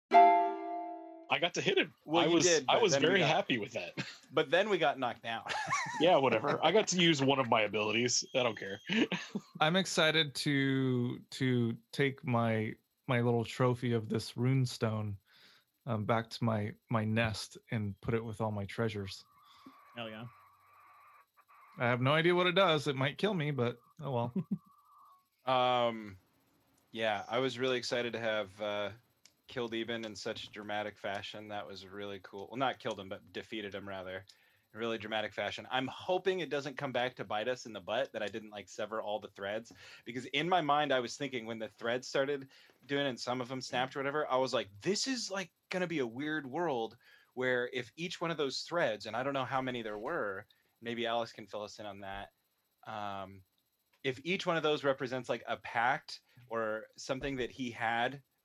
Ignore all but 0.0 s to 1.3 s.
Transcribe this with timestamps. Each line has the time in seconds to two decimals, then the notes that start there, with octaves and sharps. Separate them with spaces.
0.11 E4 G4 F5 A5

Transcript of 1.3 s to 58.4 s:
I got to hit him. Well, I you was did, I was very got- happy with that. but then we got knocked down. yeah, whatever. I got to use one of my abilities. I don't care. I'm excited to to take my my little trophy of this rune stone um, back to my my nest and put it with all my treasures. Hell yeah. I have no idea what it does. It might kill me, but oh well. Um, yeah, I was really excited to have uh, killed even in such dramatic fashion. That was really cool. Well, not killed him, but defeated him rather. In really dramatic fashion. I'm hoping it doesn't come back to bite us in the butt that I didn't like sever all the threads because in my mind I was thinking when the threads started doing and some of them snapped or whatever, I was like, this is like gonna be a weird world where if each one of those threads, and I don't know how many there were, maybe Alex can fill us in on that. Um, if each one of those represents like a pact or something that he had